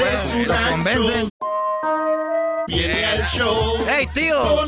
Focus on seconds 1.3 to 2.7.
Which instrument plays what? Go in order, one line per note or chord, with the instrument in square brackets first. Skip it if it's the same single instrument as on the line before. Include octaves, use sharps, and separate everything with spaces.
[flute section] D#5 [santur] C6
[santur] D#4
[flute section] E5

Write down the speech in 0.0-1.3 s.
Pues, convencen.